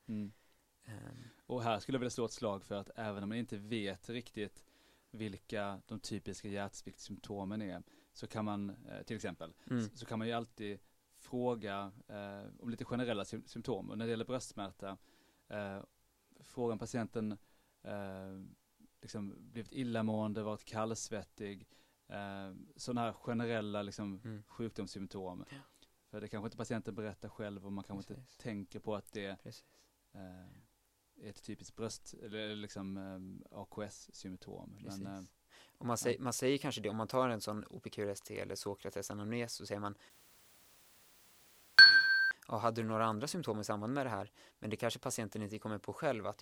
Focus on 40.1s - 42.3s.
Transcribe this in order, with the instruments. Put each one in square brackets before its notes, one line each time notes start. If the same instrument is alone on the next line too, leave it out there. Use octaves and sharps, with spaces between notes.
[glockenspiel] G6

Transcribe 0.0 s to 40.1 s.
Mm. Ehm, Och här skulle jag vilja slå ett slag för att även om man inte vet riktigt vilka de typiska hjärtsviktsymptomen är så kan man eh, till exempel mm, så kan man ju alltid fråga eh, om lite generella sym- symptom. Och när det gäller bröstsmärta, eh, frågar patienten eh, liksom blivit illamående, varit kallsvettig, eh, sådana här generella liksom, mm, sjukdomssymptom. Ja. För det kanske inte patienten berättar själv och man kanske inte Precis. tänker på att det eh, ett typiskt bröst eller liksom eh, AKS-symptom. Men, eh. Och man, säger, man säger kanske det, om man tar en sån OPQRST eller Sokrates anamnes så säger man,